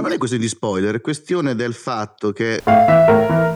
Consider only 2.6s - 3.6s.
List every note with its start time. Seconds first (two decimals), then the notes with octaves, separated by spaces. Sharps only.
2.67 A2 F5
2.88 E3 E5
3.08 A2 A#4
3.29 E3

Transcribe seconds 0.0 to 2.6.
visto. non è questione di spoiler, è questione del fatto che